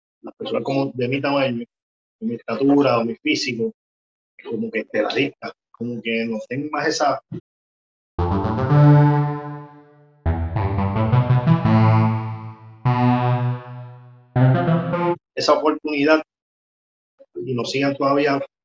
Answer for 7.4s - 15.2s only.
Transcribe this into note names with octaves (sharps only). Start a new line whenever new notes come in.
F2
G2
A2
C3
D3
E2
A2
G2
G2
A2
B2
B2
E3
A2
B2
B2
C3
F3
E3
F3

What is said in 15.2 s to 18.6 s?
esa oportunidad y nos sigan todavía